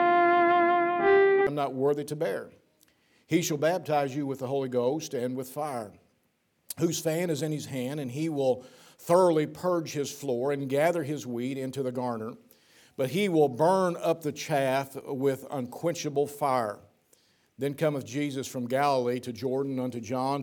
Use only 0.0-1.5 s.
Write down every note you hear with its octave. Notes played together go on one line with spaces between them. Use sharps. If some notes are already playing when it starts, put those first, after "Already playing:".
Already playing: F4
G4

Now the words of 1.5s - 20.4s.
am not worthy to bear. He shall baptize you with the Holy Ghost and with fire, whose fan is in his hand, and he will thoroughly purge his floor and gather his wheat into the garner but he will burn up the chaff with unquenchable fire. Then cometh Jesus from Galilee to Jordan unto John